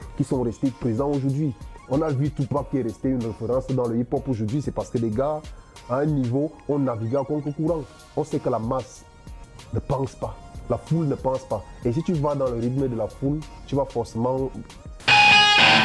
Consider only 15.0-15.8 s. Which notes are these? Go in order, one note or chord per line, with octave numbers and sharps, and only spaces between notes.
C2 G#5
G#4
D#2 A2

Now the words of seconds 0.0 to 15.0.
qu'ils sont restés présents aujourd'hui. On a vu Tupac qui est resté une référence dans le hip-hop aujourd'hui, c'est parce que les gars, à un niveau, on navigue en contre-courant. On sait que la masse ne pense pas. La foule ne pense pas. Et si tu vas dans le rythme de la foule, tu vas forcément